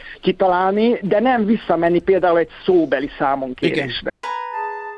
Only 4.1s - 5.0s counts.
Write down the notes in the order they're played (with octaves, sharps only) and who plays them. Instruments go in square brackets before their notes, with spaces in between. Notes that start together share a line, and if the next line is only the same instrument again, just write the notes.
[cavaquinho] B4 G#5 A#5
[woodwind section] G#4 A5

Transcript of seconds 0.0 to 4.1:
kitalálni, de nem visszamenni például egy szóbeli számonkérésbe.